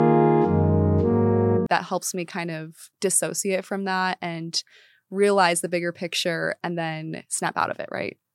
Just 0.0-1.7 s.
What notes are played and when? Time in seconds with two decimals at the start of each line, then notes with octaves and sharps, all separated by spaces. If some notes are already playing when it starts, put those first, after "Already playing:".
Already playing: D#3 A#3 F4 G#4
0.43 F#2 D#3 G#3
1.00 G#2 F#3 A#3